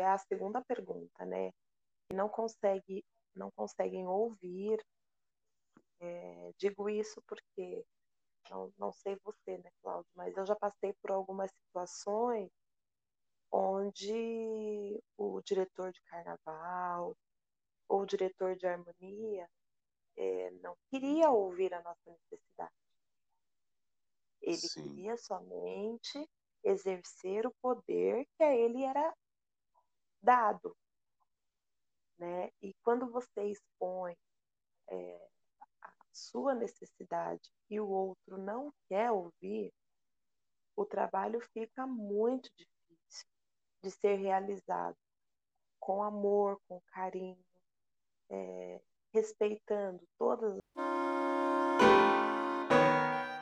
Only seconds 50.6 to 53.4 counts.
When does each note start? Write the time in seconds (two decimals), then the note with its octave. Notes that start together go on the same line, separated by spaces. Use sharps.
50.77 C#4 D#4 F4
51.79 A3 G4 B4
52.70 D#3 B3 A#4 C#5
53.11 G5